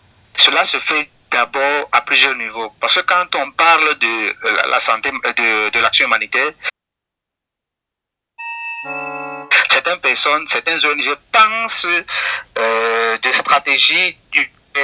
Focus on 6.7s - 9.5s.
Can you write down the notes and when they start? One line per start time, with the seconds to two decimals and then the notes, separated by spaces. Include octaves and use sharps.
8.39 A#5 E7
8.84 D3 C#4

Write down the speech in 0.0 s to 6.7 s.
Cela se fait d'abord à plusieurs niveaux. Parce que quand on parle de euh, la santé, de, de l'action humanitaire,